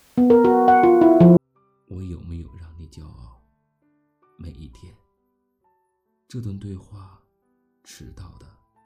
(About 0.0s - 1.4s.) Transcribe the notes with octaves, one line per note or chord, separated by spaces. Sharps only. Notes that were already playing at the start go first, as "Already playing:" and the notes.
B3
A#4
F#4
F#5
F4
E4
F3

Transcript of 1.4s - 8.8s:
我有没有让你骄傲？每一天。这段对话迟到的